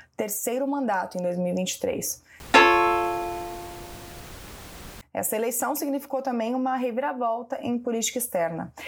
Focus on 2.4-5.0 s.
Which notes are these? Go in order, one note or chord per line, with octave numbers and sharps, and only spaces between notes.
F4 A4 C#5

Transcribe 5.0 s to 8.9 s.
Essa eleição significou também uma reviravolta em política externa.